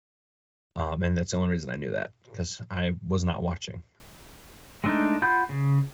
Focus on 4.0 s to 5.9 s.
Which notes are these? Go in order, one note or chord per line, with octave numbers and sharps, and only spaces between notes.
G#3 A3 D4 D#4
F4 F#5 B5 G6
C#3